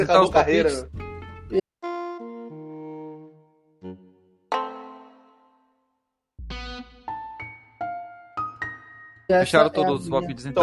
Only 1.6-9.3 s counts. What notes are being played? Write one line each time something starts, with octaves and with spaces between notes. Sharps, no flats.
F4
A#3
D#3
F#2
A3 C4
A1
B3
A5
C#7
F5
D#6
A#6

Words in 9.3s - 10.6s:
Fecharam é todos os minha- palpites então.